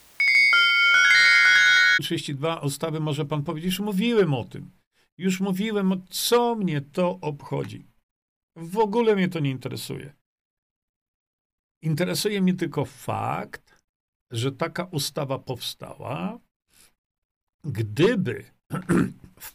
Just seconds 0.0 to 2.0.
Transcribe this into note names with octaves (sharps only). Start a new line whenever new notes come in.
C#7
C7
C#7
F6
F#6
G#6
C7
A#6
C#7
C7
F#6
G#6
F#6
A#6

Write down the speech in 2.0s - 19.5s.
32 ustawy może pan powiedzieć? Już mówiłem o tym. Już mówiłem, co mnie to obchodzi. W ogóle mnie to nie interesuje. Interesuje mnie tylko fakt, że taka ustawa powstała. Gdyby w